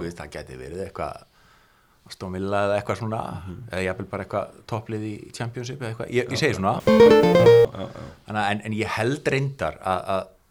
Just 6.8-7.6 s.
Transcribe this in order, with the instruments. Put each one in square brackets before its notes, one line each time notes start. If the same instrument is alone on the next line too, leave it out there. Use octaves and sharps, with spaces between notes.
[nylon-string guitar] A3 C5
A#4
D4 A4
F3 A4
A#2 C5
A#4